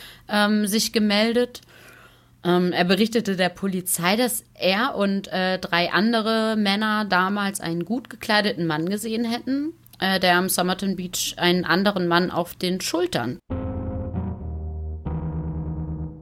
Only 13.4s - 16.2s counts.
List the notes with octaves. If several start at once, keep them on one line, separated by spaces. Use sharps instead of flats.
D#1 F2 G#2 C4
F2 A#2 F#3 G3
D#2
E1 D2 D#3 E3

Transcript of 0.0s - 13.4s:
ähm, sich gemeldet. Ähm, er berichtete der Polizei, dass er und äh, drei andere Männer damals einen gut gekleideten Mann gesehen hätten, äh, der am Somerton Beach einen anderen Mann auf den Schultern